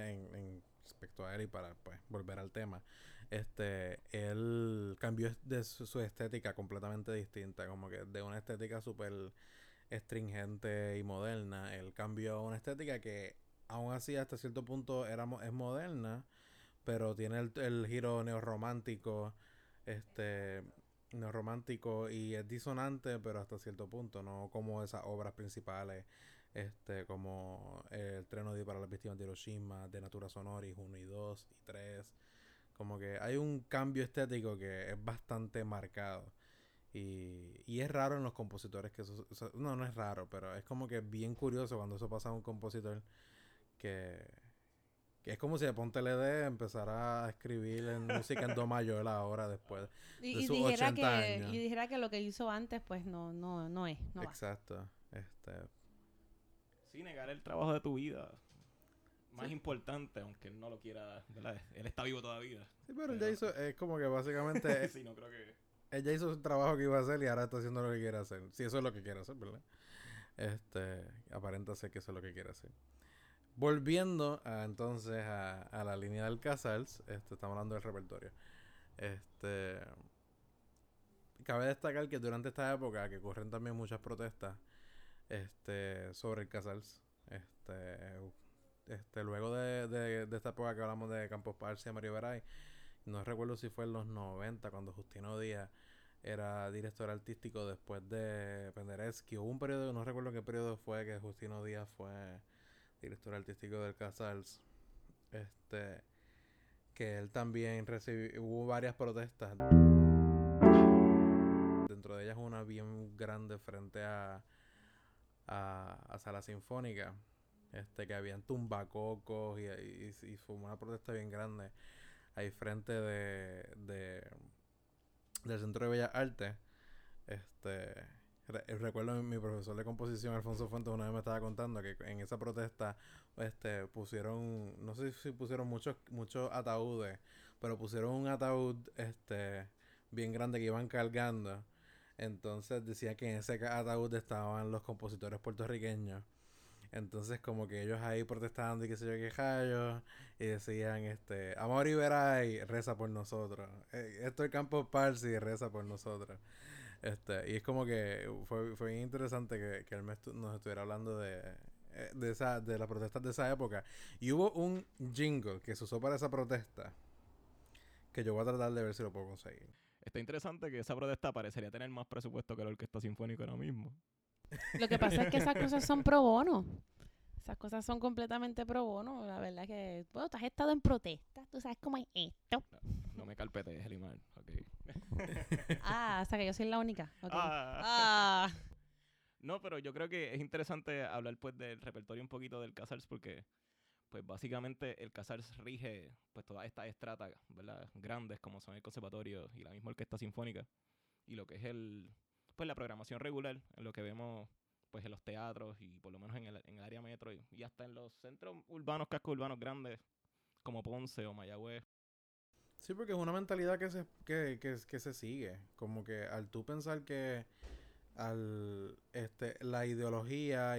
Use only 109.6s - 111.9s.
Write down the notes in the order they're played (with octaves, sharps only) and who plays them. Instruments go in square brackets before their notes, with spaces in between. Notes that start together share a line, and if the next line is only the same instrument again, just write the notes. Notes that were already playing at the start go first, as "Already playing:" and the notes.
Already playing: [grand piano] C2
[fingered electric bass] E2
[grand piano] F#2 F#3 A3 E4 G4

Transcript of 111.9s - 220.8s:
dentro de ellas una bien grande frente a, a, a Sala Sinfónica, este que habían tumbacocos y, y, y fue una protesta bien grande ahí frente de, de del Centro de Bellas Artes. Este re- recuerdo mi, profesor de composición Alfonso Fuentes una vez me estaba contando que en esa protesta este pusieron no sé si pusieron muchos muchos ataúdes pero pusieron un ataúd este bien grande que iban cargando entonces decía que en ese ataúd estaban los compositores puertorriqueños entonces como que ellos ahí protestando y qué sé yo qué rayos y decían este Amor Iberay reza por nosotros Eh, esto es Campos Parsi reza por nosotros. Este y es como que fue, fue bien interesante que, que él me nos estuviera hablando de eh, de esa de las protestas de esa época. Y hubo un jingle que se usó para esa protesta que yo voy a tratar de ver si lo puedo conseguir. Está interesante que esa protesta parecería tener más presupuesto que la Orquesta Sinfónica ahora mismo. Lo que pasa es que esas cosas son pro bono. Esas cosas son completamente pro bono. La verdad que, bueno, tú has estado en protesta, tú sabes cómo es esto. No me calpetes, Elimar. Ok. Ah, o sea que yo soy la única. ok. Ah. Ah. No, pero yo creo que es interesante hablar pues del repertorio un poquito del Casals porque pues básicamente el Casals rige pues todas estas estratas, ¿verdad? Grandes como son el conservatorio y la misma orquesta sinfónica y lo que es el pues la programación regular, en lo que vemos pues en los teatros y por lo menos en el, en el área metro y, hasta en los centros urbanos, cascos urbanos grandes como Ponce o Mayagüez. Sí, porque es una mentalidad que se, que, que, se sigue. Como que al tú pensar que al este la ideología